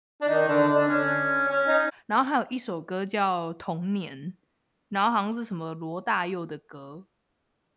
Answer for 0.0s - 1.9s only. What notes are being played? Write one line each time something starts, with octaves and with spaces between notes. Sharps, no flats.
D4
D#3 D#4
D3 D4
D3 D4
C#4
C#4
D#4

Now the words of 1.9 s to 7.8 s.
然后还有一首歌叫《童年》。然后好像是什么罗大佑的歌，